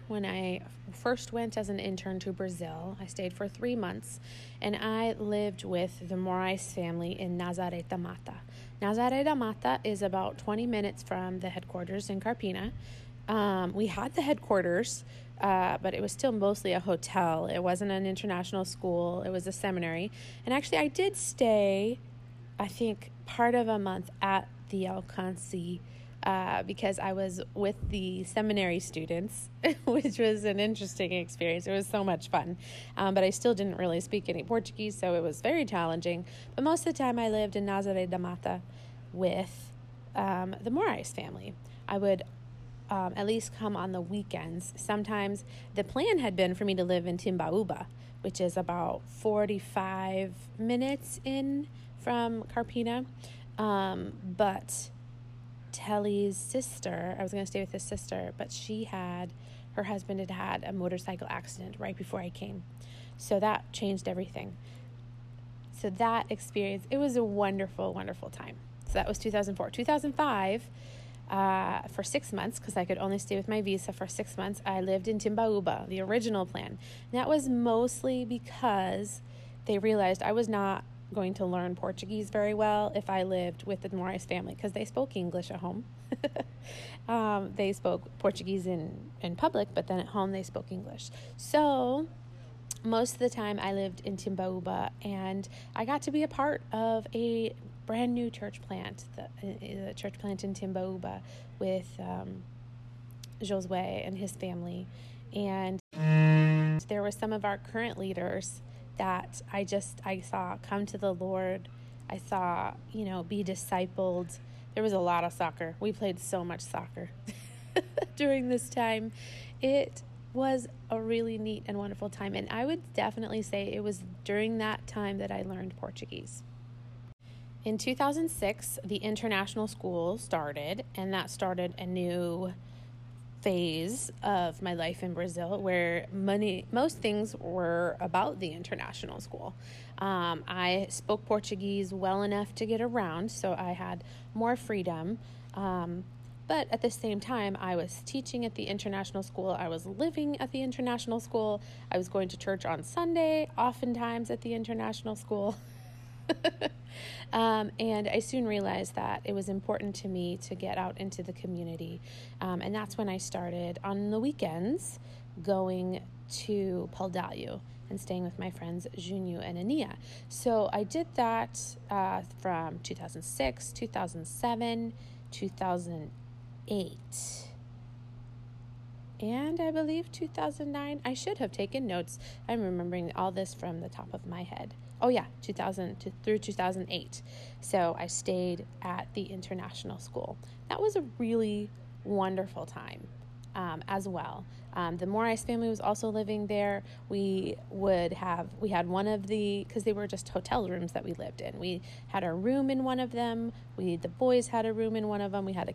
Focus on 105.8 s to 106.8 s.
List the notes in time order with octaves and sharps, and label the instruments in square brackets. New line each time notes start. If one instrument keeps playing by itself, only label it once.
[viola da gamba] D#3